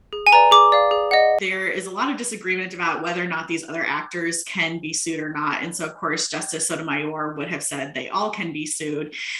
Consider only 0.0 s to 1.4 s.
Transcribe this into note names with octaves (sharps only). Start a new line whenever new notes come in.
G#4
G#5
B4 D5 A#5
G#4 D6
D5 F5
G#4
D#5 F#5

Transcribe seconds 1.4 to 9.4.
there is a lot of disagreement about whether or not these other actors can be sued or not. And so, of course, Justice Sotomayor would have said they all can be sued.